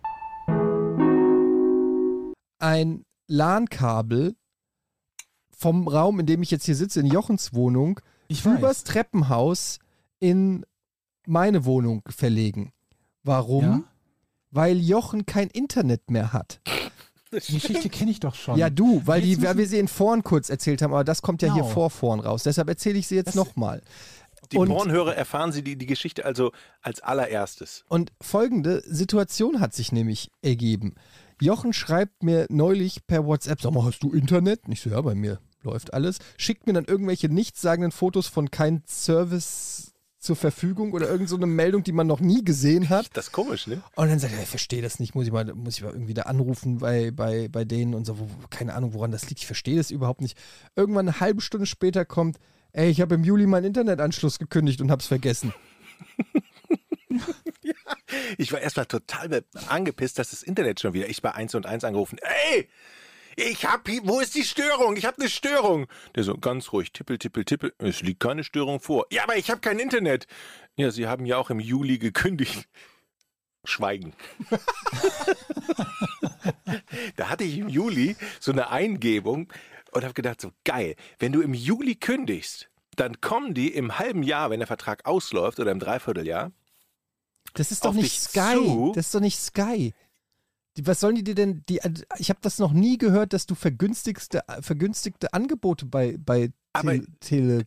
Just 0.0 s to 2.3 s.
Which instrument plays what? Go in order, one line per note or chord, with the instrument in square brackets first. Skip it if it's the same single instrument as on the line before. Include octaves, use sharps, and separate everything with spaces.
[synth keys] A5
E3 A3 G#4
C4 D#4 F#4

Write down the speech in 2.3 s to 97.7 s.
ein LAN-Kabel vom Raum, in dem ich jetzt hier sitze, in Jochens Wohnung, Ich übers Treppenhaus in meine Wohnung verlegen. Warum? Ja? Weil Jochen kein Internet mehr hat. Die Geschichte kenne ich doch schon. Ja, du, weil, die, weil wir sie in Vorn kurz erzählt haben, aber das kommt ja hier Genau. vor Vorn raus. Deshalb erzähle ich sie jetzt nochmal. Die Und- Pornhörer erfahren sie die, die Geschichte also als allererstes. Und folgende Situation hat sich nämlich ergeben. Jochen schreibt mir neulich per WhatsApp, sag mal, hast du Internet? Nicht so, ja, bei mir läuft alles. Schickt mir dann irgendwelche nichtssagenden Fotos von kein Service zur Verfügung oder irgend so eine Meldung, die man noch nie gesehen hat. Das ist komisch, ne? Und dann sagt er, ich verstehe das nicht, muss ich mal, muss ich mal irgendwie da anrufen bei, bei, bei denen und so, keine Ahnung, woran das liegt, ich verstehe das überhaupt nicht. Irgendwann eine halbe Stunde später kommt, ey, ich habe im Juli meinen Internetanschluss gekündigt und hab's vergessen. Ich war erstmal total angepisst, dass das Internet schon wieder. Ich bei 1 und 1 angerufen. Ey! Ich hab hier, wo ist die Störung? Ich hab eine Störung. Der so ganz ruhig, tippel, tippel, tippel. Es liegt keine Störung vor. Ja, aber ich habe kein Internet. Ja, Sie haben ja auch im Juli gekündigt. Schweigen. da hatte ich im Juli so eine Eingebung und habe gedacht, so geil, wenn du im Juli kündigst, dann kommen die im halben Jahr, wenn der Vertrag ausläuft oder im Dreivierteljahr, Das ist doch nicht Sky. zu? Das ist doch nicht Sky. Die, was sollen die dir denn? Die, ich habe das noch nie gehört, dass du vergünstigste, vergünstigte Angebote bei, bei Aber- Tele,